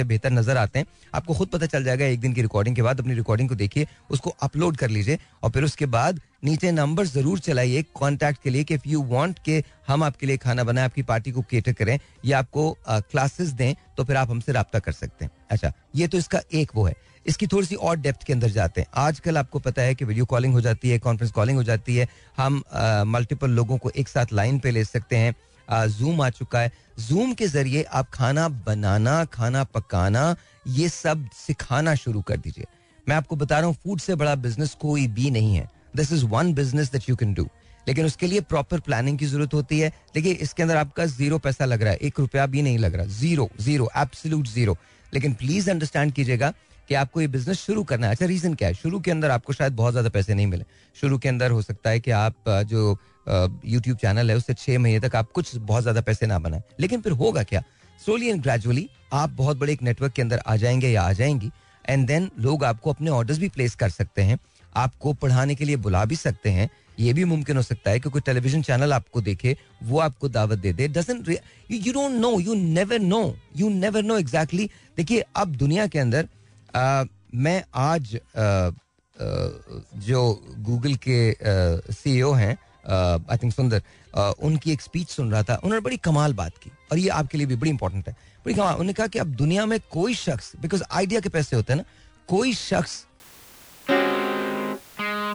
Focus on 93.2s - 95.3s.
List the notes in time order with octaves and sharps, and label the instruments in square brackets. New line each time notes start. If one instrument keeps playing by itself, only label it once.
[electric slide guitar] G#3 C4 [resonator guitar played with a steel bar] C#4 F#4 G4
[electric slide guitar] G#3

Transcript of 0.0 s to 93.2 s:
बेहतर नज़र आते हैं। आपको खुद पता चल जाएगा एक दिन की रिकॉर्डिंग के बाद अपनी रिकॉर्डिंग को देखिए उसको अपलोड कर लीजिए और फिर उसके बाद नीचे नंबर ज़रूर चलाइए कॉन्टैक्ट के लिए कि इफ़ यू वांट के हम आपके लिए खाना बनाए, आपकी पार्टी को केटर करें या आपको क्लासेस दें तो फिर आप हमसे रब्ता कर सकते हैं। अच्छा ये तो इसका एक वो है। इसकी थोड़ी सी और डेप्थ के अंदर जाते हैं। आजकल आपको पता है कि वीडियो कॉलिंग हो जाती है कॉन्फ्रेंस कॉलिंग हो जाती है। हम मल्टीपल लोगों को एक साथ लाइन पे ले सकते हैं। जूम आ चुका है। जूम के ज़रिए आप खाना बनाना, खाना पकाना, ये सब सिखाना शुरू कर दीजिए। मैं आपको बता रहा हूँ फ़ूड से बड़ा बिज़नेस कोई भी नहीं है। This is one business that you can do लेकिन उसके लिए प्रॉपर प्लानिंग की ज़रूरत होती है। देखिए, इसके अंदर आपका ज़ीरो पैसा लग रहा है। एक रुपया भी नहीं लग रहा। ज़ीरो ज़ीरो एब्सोल्यूट ज़ीरो लेकिन प्लीज़ अंडरस्टैंड कीजिएगा कि आपको ये बिज़नेस शुरू करना है। अच्छा रीजन क्या है? शुरू के अंदर आपको शायद बहुत ज़्यादा पैसे नहीं मिले। शुरू के अंदर हो सकता है कि आप जो यूट्यूब चैनल है, उससे छह महीने तक आप कुछ बहुत ज़्यादा पैसे ना बनाए। लेकिन फिर होगा क्या? स्लोली एंड ग्रेजुअली आप बहुत बड़े एक नेटवर्क के अंदर आ जाएँगे या आ जाएँगी। एंड देन लोग आपको अपने ऑर्डर्स भी प्लेस कर सकते हैं। आपको पढ़ाने के लिए बुला भी सकते हैं। ये भी मुमकिन हो सकता है कि कोई टेलीविज़न चैनल आपको देखे वो आपको दावत दे दे। You don't know you never know you never know exactly देखिए अब दुनिया के अंदर आ, मैं आज आ, आ, जो गूगल के सीईओ हैं आई थिंक सुंदर उनकी एक स्पीच सुन रहा था। उन्होंने बड़ी कमाल बात की और ये आपके लिए भी बड़ी इंपॉर्टेंट है। बड़ी कमाल उन्होंने कहा कि अब दुनिया में कोई शख्स बिकॉज़ आइडिया के पैसे होते हैं ना कोई शख्स